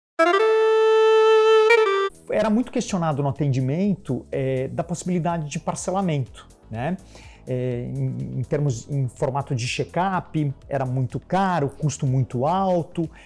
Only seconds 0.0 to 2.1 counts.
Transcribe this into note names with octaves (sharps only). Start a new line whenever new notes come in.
E4
F4
G4
A4
A#4
A4
G4